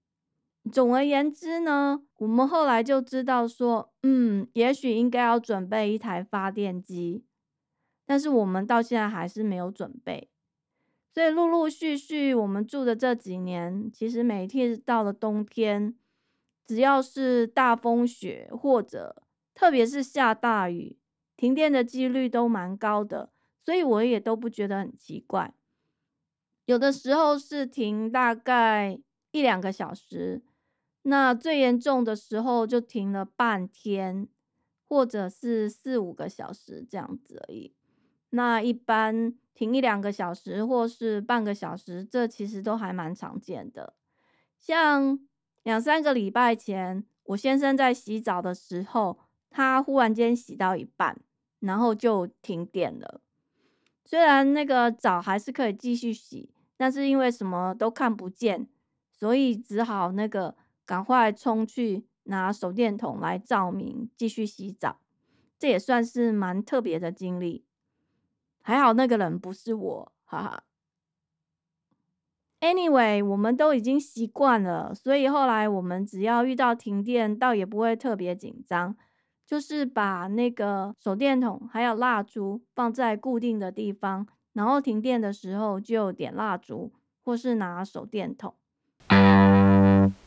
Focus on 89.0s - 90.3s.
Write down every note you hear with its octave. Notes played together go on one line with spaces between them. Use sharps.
G2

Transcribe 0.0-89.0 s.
总而言之呢，我们后来就知道说，嗯，也许应该要准备一台发电机，但是我们到现在还是没有准备。所以陆陆续续，我们住的这几年，其实每天到了冬天，只要是大风雪或者特别是下大雨，停电的几率都蛮高的，所以我也都不觉得很奇怪。有的时候是停大概一两个小时。那最严重的时候就停了半天，或者是四五个小时这样子而已。那一般停一两个小时或是半个小时，这其实都还蛮常见的。像两三个礼拜前，我先生在洗澡的时候，他忽然间洗到一半，然后就停电了。虽然那个澡还是可以继续洗，但是因为什么都看不见，所以只好那个。赶快冲去拿手电筒来照明，继续洗澡。这也算是蛮特别的经历。还好那个人不是我，哈哈。Anyway，我们都已经习惯了，所以后来我们只要遇到停电，倒也不会特别紧张，就是把那个手电筒还有蜡烛放在固定的地方，然后停电的时候就点蜡烛或是拿手电筒。